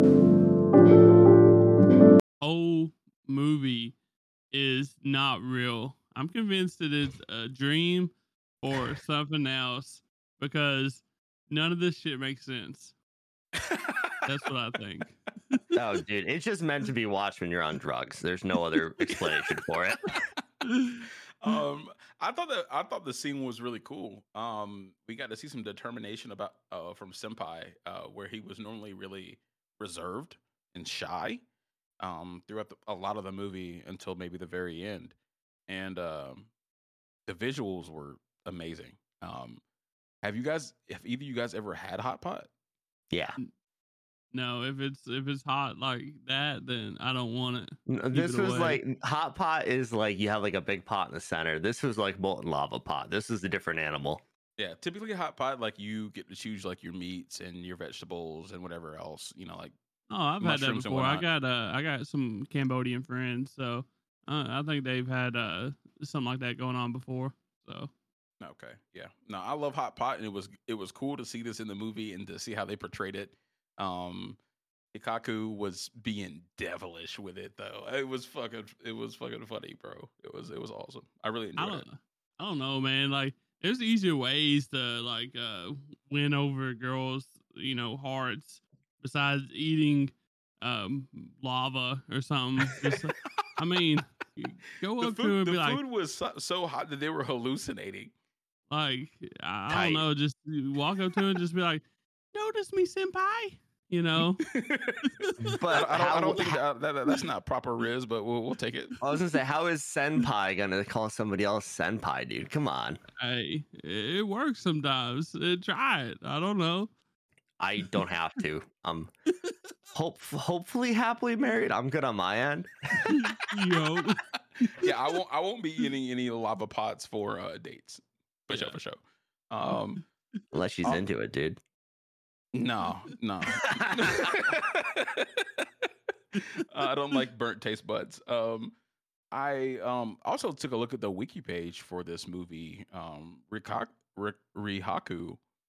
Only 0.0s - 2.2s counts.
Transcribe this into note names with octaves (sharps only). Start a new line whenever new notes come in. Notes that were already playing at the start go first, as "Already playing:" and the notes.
Already playing: G2 D3 F3 A3 C4 D4
F3 A3
A2 F3 D4 G4
F4 A4
F4 A4
D4 G4
G2 F3 D4
C4
A3 D4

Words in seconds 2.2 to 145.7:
whole movie is not real. I'm convinced that it's a dream or something else because None of this shit makes sense. That's what I think. oh, dude, it's just meant to be watched when you're on drugs. There's no other explanation for it. um, I thought that I thought the scene was really cool. Um, we got to see some determination about uh, from Senpai, uh, where he was normally really reserved and shy um, throughout the, a lot of the movie until maybe the very end, and um, the visuals were amazing. Um, have you guys, have either you guys ever had hot pot? Yeah. No, if it's if it's hot like that, then I don't want it. N- This it was away. like hot pot is like you have like a big pot in the center. This was like molten lava pot. This is a different animal. Yeah, typically hot pot, like you get to choose like your meats and your vegetables and whatever else. You know, like Oh, I've had that before. I got uh, I got some Cambodian friends, so uh, I think they've had uh something like that going on before. So okay, yeah. No, I love hot pot, and it was it was cool to see this in the movie and to see how they portrayed it. Um, Ikaku was being devilish with it though. It was fucking it was fucking funny, bro. It was it was awesome. I really I enjoyed don't it. I don't know, man. Like there's easier ways to like uh win over girls, you know, hearts besides eating um lava or something. Just, I mean, go The up to food, and the be like, food was so, so hot that they were hallucinating. Like I, I don't know, just walk up to her and just be like, "Notice me, senpai." You know, But I, I don't, I don't think that, that, that- that's not proper Riz, but we'll, we'll take it. I was gonna say, how is senpai gonna call somebody else senpai, dude? Come on. hey, it works sometimes. Uh, try it. I don't know. I don't have to. Um, hope hopefully happily married. I'm good on my end. Yo, yeah, I won't. I won't be eating any lava pots for uh, dates. For sure, for sure. Um, Unless she's Oh. into it, dude. no, no. I don't like burnt taste buds. Um, I um also took a look at the wiki page for this movie. Um, Rikak, Rik- Rihaku